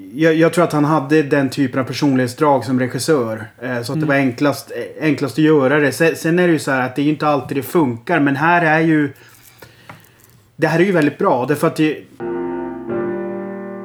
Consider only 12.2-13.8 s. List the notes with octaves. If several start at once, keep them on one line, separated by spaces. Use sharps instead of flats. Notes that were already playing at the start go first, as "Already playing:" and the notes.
Already playing: C2 C3 F3 A#3
A#2 G3 D4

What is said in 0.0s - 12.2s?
jag, jag tror att han hade den typen av personlighetsdrag som regissör. Eh, så att det var enklast, eh, enklast att göra det. Sen, sen är det ju så här att det är ju inte alltid det funkar. Men här är ju... Det här är ju väldigt bra. Därför att det,